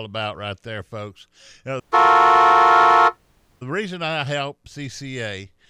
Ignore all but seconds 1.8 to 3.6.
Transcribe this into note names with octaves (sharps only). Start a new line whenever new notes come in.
F4 F#4 A4 A#4